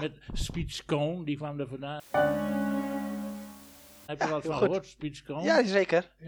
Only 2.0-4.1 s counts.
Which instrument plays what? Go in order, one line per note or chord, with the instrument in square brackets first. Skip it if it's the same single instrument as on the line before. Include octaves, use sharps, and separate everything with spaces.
[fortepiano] D2 D5 F#5 [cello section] G#3 C#4